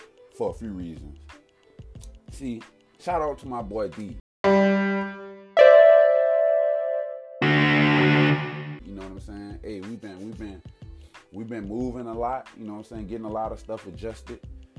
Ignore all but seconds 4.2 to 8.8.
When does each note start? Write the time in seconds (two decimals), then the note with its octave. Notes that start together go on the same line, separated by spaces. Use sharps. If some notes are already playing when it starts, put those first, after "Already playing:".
4.44 G3
5.57 C5 D5 E5
7.42 D3 F#4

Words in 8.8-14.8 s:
You know what I'm saying? Hey, we've been we've been we've been moving a lot. You know what I'm saying? Getting a lot of stuff adjusted.